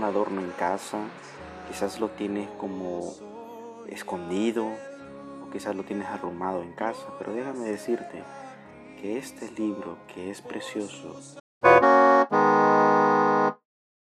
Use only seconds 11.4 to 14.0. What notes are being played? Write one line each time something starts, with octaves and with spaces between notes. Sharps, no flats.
E2 B2 B3 F4 B4 C#5
A#3 C#4 F#4
D#3 G#3 B3